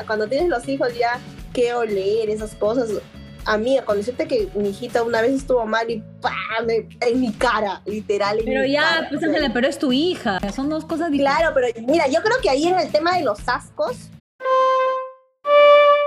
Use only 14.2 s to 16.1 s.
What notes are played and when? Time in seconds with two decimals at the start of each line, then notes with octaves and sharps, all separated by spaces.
14.43 C5
15.47 D5